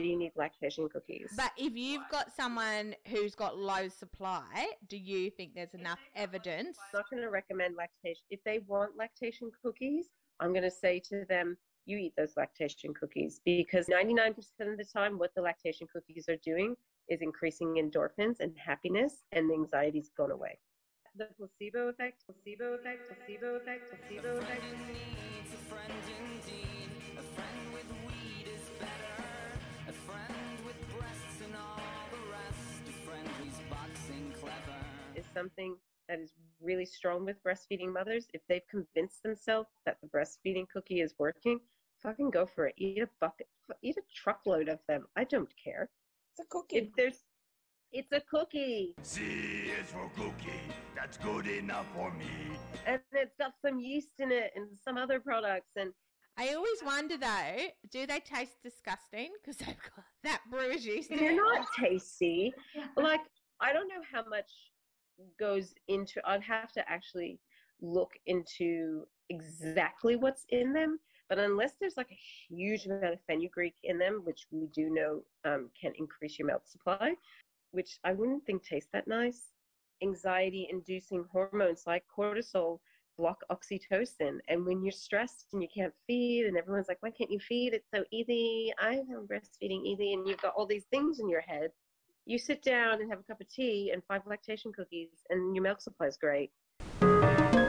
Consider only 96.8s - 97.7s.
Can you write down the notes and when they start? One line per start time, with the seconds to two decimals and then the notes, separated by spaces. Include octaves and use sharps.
97.02 G1 F#3 G#4
97.22 C2 D5
97.38 D#4
97.53 A#3 C5 G#6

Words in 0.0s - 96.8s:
you need lactation cookies? But if you've got someone who's got low supply, do you think there's enough evidence? I'm not going to recommend lactation. If they want lactation cookies, I'm going to say to them, you eat those lactation cookies because 99% of the time, what the lactation cookies are doing is increasing endorphins and happiness, and the anxiety's gone away. The placebo effect, placebo effect, placebo effect, placebo effect. Is something that is really strong with breastfeeding mothers. If they've convinced themselves that the breastfeeding cookie is working, fucking go for it. Eat a bucket, eat a truckload of them. I don't care. It's a cookie. If there's, it's a cookie, C is for cookie. That's good enough for me. and it's got some yeast in it and some other products. And I always wonder though, do they taste disgusting? Because they've got that brewer's yeast they're not tasty. Like I don't know how much goes into. I'd have to actually look into exactly what's in them. But unless there's like a huge amount of fenugreek in them, which we do know um, can increase your milk supply, which I wouldn't think tastes that nice. Anxiety-inducing hormones like cortisol block oxytocin, and when you're stressed and you can't feed, and everyone's like, "Why can't you feed? It's so easy. I am breastfeeding easy," and you've got all these things in your head. You sit down and have a cup of tea and five lactation cookies, and your milk supply is great